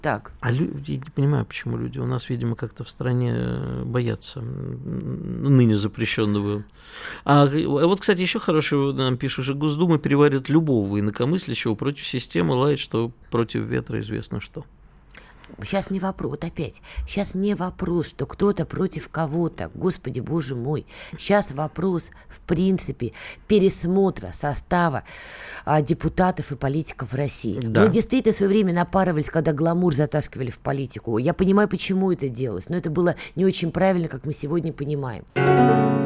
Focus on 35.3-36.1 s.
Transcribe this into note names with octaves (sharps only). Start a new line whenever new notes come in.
C#3 F#3 C#4
F#4
B3
A3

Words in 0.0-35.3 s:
Так. А лю... я не понимаю, почему люди у нас, видимо, как-то в стране боятся ныне запрещенного. А вот, кстати, еще хорошо нам пишут, что Госдума переварит любого инакомыслящего против системы, лает, что против ветра известно что. Сейчас не вопрос, вот опять, сейчас не вопрос, что кто-то против кого-то, господи, боже мой. Сейчас вопрос, в принципе, пересмотра состава а, депутатов и политиков в России. Да. Мы действительно в свое время напарывались, когда гламур затаскивали в политику. Я понимаю, почему это делалось, но это было не очень правильно, как мы сегодня понимаем.